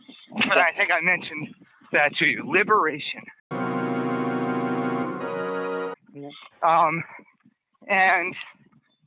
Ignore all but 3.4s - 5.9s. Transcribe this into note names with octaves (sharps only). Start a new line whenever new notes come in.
C3 D#3 F#3 B3 F4 C#6
F#3 C#4 A#4 B4 D#5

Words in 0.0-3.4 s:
But I think I mentioned that to you, liberation.